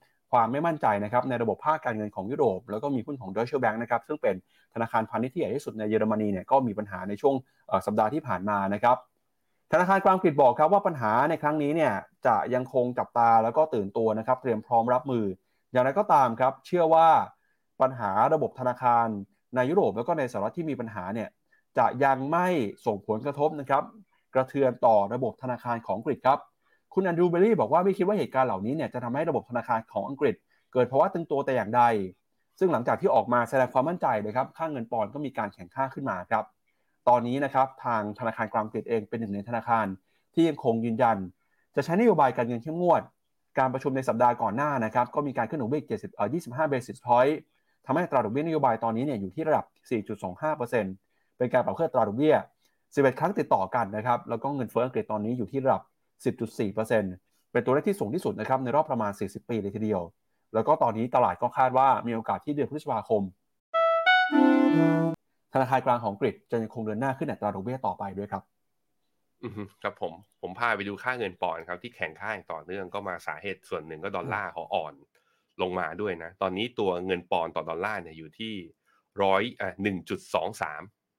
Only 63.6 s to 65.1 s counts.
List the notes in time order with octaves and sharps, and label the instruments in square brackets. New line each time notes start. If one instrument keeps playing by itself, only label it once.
[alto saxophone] E5
F#5
[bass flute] C4 [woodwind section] D4 [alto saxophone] E4
[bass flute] E3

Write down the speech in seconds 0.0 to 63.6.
ความไม่มั่นใจนะครับในระบบภาคการเงินของยุโรป แล้วก็มีหุ้นของ Deutsche Bank นะครับซึ่งเป็น ธนาคารพาณิชย์ที่ใหญ่ที่สุดในเยอรมนีเนี่ยก็มีปัญหาในช่วงสัปดาห์ที่ผ่านมานะครับธนาคารกลางอังกฤษบอกครับว่าปัญหาในครั้งนี้เนี่ยจะยังคงจับตาแล้วก็ตื่นตัวนะครับ เตรียมพร้อมรับมืออย่างไรก็ตามครับ เชื่อว่าปัญหาระบบธนาคารในยุโรปแล้วก็ในสหรัฐที่มีปัญหาเนี่ยจะยังไม่ส่งผลกระทบนะครับกระเทือนต่อระบบธนาคารของอังกฤษครับคุณแอนดรูเบอรี่บอกว่าไม่คิดว่าเหตุการณ์เหล่านี้เนี่ยจะทำให้ระบบธนาคารของอังกฤษเกิดภาวะตึงตัวแต่อย่างใดซึ่งหลังจากที่ออกมาแสดงความมั่นใจเลยครับค่าเงินปอนด์ก็มีการแข่งค่าขึ้นมาครับตอนนี้นะครับทางธนาคารกลางอังกฤษเองเป็นหนึ่งในธนาคารที่ยังคงยืนยันจะใช้นโยบายการเงินเข้มงวด การประชุมในสัปดาห์ก่อนหน้านะครับก็มีการขึ้นดอกเบี้ย70เอ่อ25 basis point ทำให้ตราดอกเบี้ยนโยบายตอนนี้เนี่ยอยู่ที่ระดับ 4.25%เป็นการปรับขึ้นตราดอกเบี้ย 11 ครั้งติดต่อกันนะครับแล้วก็เงินเฟ้ออังกฤษตอนนี้อยู่ที่ระดับ 10.4%เป็นตัวเลขที่สูงที่สุดนะครับในรอบประมาณ 40 ปีเลยทีเดียว แล้วก็ตอนนี้ตลาดก็คาดว่ามีโอกาสที่เดือนพฤษภาคม